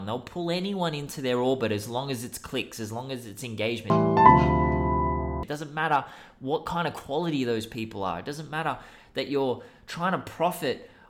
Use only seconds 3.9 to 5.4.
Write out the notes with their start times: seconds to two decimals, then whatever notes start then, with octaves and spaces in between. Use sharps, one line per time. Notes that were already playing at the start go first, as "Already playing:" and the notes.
Already playing: A2 E3 G3 C6
4.17 A5
4.25 D2 C3 F3 B5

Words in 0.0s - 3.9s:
They'll pull anyone into their orbit as long as it's clicks as long as it's engagement.